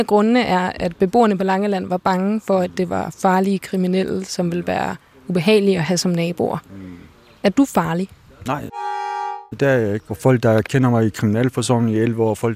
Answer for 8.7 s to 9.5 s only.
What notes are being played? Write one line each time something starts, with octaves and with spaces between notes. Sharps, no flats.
G4 A#4 G#5